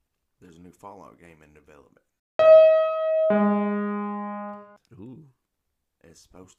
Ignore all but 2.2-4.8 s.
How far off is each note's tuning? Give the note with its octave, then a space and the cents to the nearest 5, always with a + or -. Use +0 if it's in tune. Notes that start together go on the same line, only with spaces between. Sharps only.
D#5 +35
G#3 -20